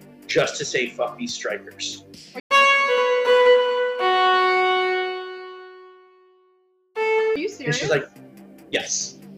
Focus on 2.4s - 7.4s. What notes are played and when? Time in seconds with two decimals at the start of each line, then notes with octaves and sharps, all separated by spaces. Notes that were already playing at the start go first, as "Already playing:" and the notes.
2.51 C#5
2.88 B4
3.25 B4
4.00 F#4
6.97 A4